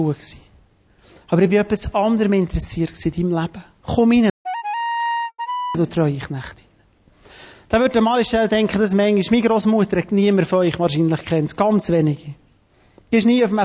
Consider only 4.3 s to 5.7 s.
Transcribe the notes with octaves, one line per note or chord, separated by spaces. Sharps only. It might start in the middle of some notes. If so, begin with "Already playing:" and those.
F#5
A#5
G#5
A#5
A#5
B5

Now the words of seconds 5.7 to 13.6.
du treue Knecht. Da würde der Malistell denken, dass manchmal meine Großmutter niemand von euch wahrscheinlich kennt. Ganz wenige. Die war nie auf einem